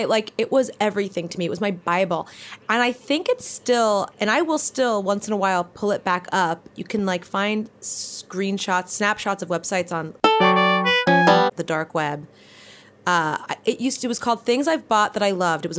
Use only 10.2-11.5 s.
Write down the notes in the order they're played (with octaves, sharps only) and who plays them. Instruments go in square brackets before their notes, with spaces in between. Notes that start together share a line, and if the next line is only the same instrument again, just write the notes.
[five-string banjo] A4
[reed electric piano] F#3 G5 C#6 [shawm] D5
[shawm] D5
B4
[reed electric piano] F3 [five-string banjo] C#4 [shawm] G#5
[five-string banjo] G3 B3 A5